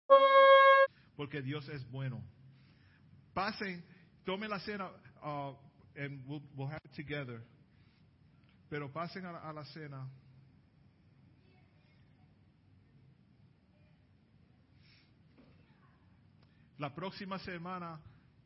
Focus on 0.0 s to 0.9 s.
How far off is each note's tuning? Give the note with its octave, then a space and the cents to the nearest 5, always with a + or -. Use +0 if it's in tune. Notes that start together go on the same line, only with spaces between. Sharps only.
C#5 -35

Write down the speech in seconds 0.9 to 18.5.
porque Dios es bueno. Pasen, tomen la cena, uh, and we'll, have it together. Pero pasen a la cena. La próxima semana